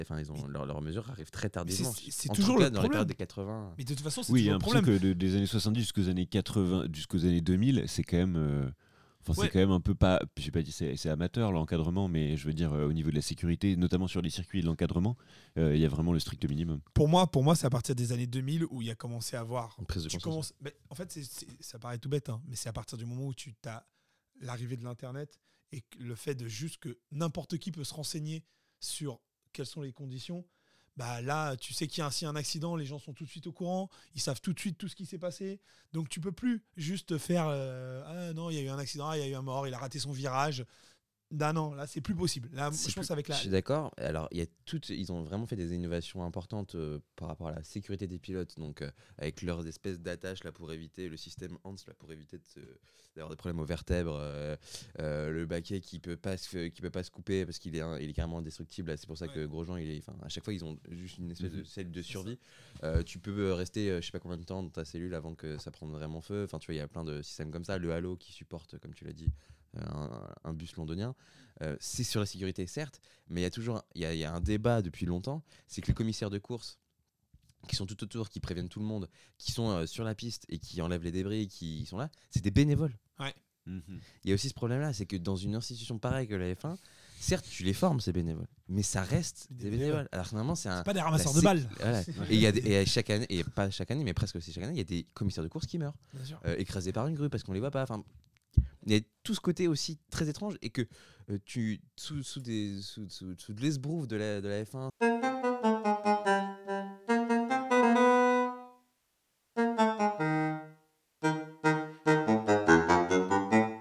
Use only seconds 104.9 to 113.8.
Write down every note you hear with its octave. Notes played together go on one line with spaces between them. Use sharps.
A#3
C4
B3
A3
G#3
G#3
G3
G3
A#3
A#3
C4
B3
A#3
B3
A#3
A3
G#3
D#3
D#3
D#3
D#3
A2
G#2
E2
F2
F#2
G2
A2